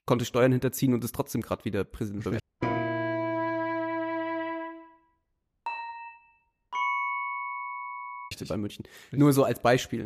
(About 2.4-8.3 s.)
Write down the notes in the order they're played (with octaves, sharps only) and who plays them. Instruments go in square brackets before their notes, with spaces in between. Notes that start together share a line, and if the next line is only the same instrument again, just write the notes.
[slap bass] A#2 [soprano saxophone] E4
[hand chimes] A#5
[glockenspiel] B5 C#6 C#7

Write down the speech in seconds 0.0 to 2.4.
konnte Steuern hinterziehen und ist trotzdem gerade wieder Präsident